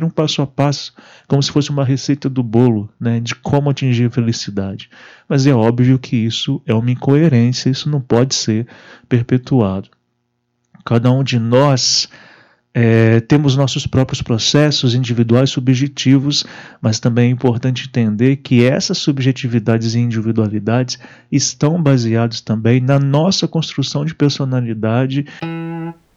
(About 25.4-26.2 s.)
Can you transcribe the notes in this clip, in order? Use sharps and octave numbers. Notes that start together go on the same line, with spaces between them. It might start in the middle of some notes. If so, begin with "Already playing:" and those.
E3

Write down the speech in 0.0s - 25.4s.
um passo a passo, como se fosse uma receita do bolo, né, de como atingir a felicidade. Mas é óbvio que isso é uma incoerência, isso não pode ser perpetuado. Cada um de nós é, temos nossos próprios processos individuais subjetivos, mas também é importante entender que essas subjetividades e individualidades estão baseadas também na nossa construção de personalidade